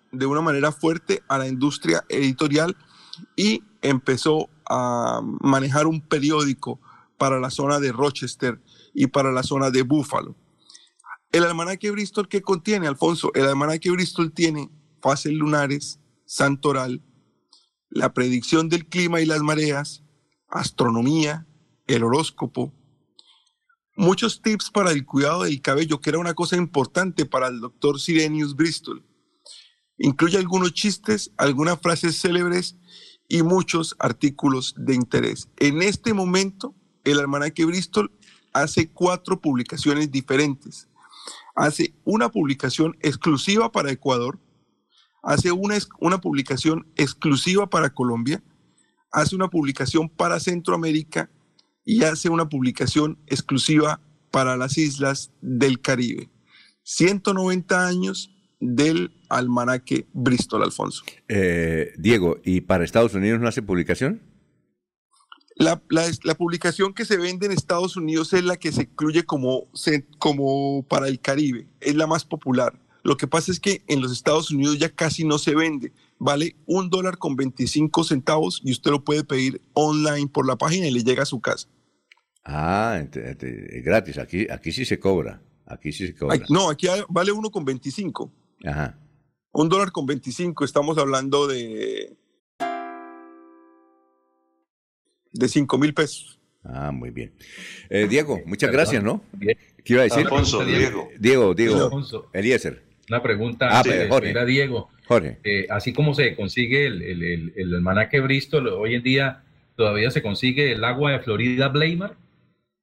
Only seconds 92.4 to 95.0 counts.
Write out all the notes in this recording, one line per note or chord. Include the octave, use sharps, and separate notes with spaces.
C4 E4 G4 F5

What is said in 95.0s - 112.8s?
de 5 mil pesos. Ah, muy bien. Eh, Diego, muchas gracias, ¿no? ¿Qué iba a decir? Alfonso, Diego. Diego, Diego. Alfonso. Eliezer. Una pregunta ah, de, Jorge. Era Diego. Jorge. Eh, así como se consigue el, el, el, el, almanaque Bristol, hoy en día todavía se consigue el agua de Florida Blamer.